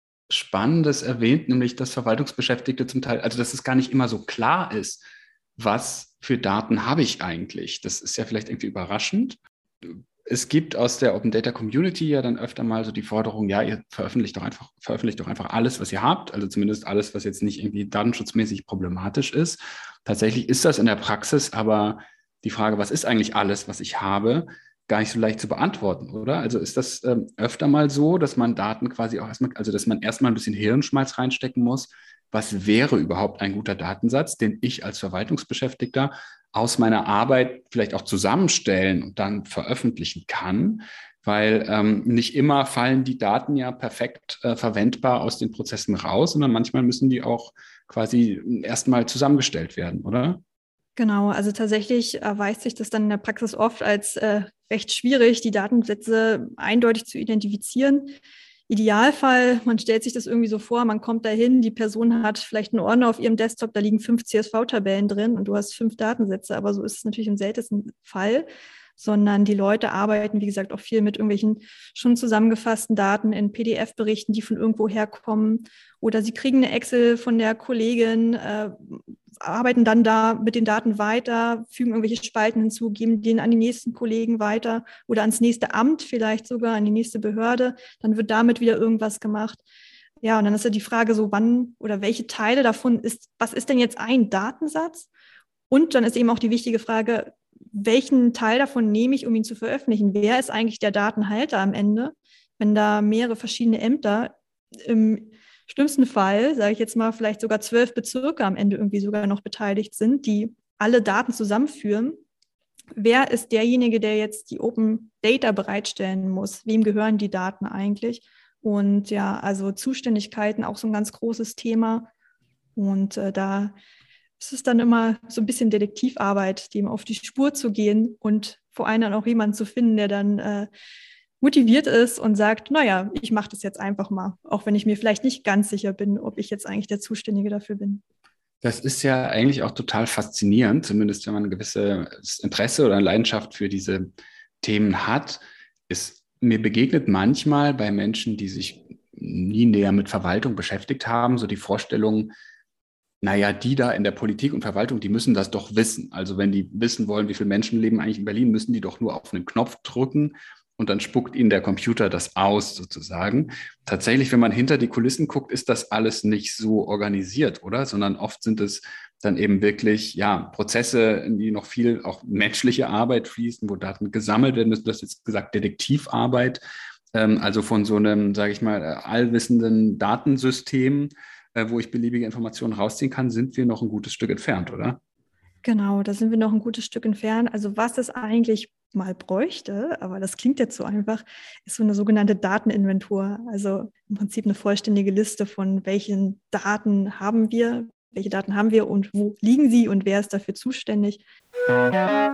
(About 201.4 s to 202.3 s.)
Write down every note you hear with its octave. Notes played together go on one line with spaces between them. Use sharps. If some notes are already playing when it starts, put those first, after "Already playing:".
B4
B2
F#3 D5
C#4 G#4 D#5